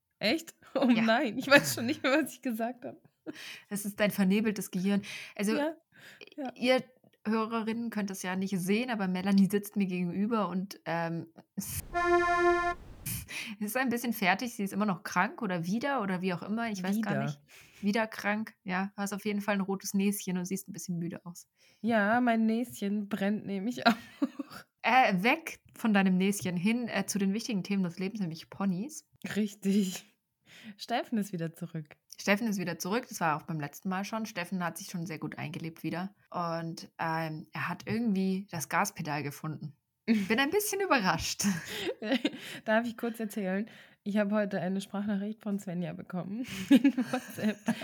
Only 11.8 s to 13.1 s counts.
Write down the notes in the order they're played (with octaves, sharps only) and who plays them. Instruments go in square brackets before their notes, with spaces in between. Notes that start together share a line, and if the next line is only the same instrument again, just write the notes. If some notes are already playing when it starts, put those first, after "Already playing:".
[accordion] F4